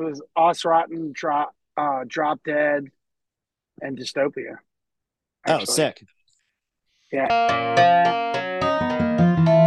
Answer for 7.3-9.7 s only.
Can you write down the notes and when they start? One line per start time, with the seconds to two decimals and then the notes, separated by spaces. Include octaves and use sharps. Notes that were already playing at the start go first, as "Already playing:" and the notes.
Already playing: A#3
7.49 A#2 C#4
7.77 F3
8.05 A#3
8.34 F#3
8.61 C#4 D#4
8.81 B3
8.90 D#3
8.99 A#3
9.18 F3 F4
9.37 E3
9.46 A3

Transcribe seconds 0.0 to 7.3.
was Aus Rotten, Drop, uh, Drop Dead, and Dystopia. Oh, sick! Yeah,